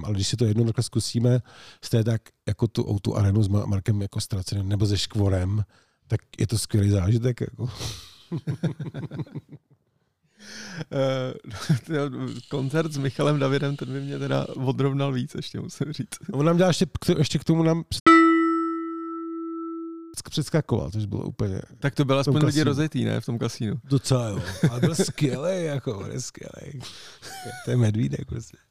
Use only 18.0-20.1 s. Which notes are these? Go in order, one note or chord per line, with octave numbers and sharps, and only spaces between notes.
E4 E6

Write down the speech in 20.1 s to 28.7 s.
předskakoval, což bylo úplně... Tak to byl aspoň lidi rozjetý, ne, v tom kasínu. Docela jo, ale byl skvělý, jako, byl skvělý. To je medvídek prostě.